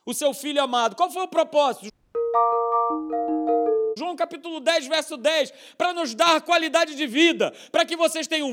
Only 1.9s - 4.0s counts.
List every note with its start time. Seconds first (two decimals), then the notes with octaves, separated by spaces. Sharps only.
2.15 A#4
2.34 F5 A#5 D6
2.52 A#4
2.72 F5 A#5 D6
2.90 D#4
3.10 A#4 F5
3.28 D#4
3.47 A#4 F5
3.66 A4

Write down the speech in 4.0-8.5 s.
João capítulo 10, verso 10, para nos dar qualidade de vida, para que vocês tenham